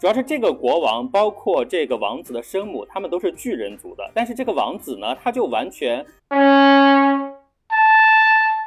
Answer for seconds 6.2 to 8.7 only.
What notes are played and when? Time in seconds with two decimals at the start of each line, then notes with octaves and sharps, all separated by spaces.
6.32 C#4
7.72 A5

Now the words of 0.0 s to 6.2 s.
主要是这个国王，包括这个王子的生母，他们都是巨人族的。但是这个王子呢，他就完全。